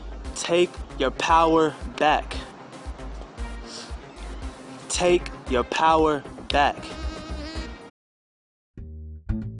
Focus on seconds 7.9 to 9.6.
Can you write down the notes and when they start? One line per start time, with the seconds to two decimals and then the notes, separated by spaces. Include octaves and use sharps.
8.77 D#2
9.29 A2
9.42 A1